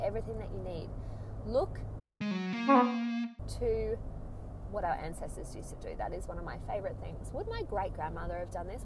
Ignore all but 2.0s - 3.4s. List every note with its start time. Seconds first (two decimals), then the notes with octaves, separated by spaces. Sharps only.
2.21 G#3
2.31 F#3
2.53 A#3
2.68 C#4
2.76 B3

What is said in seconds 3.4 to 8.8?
to what our ancestors used to do. That is one of my favorite things. Would my great grandmother have done this?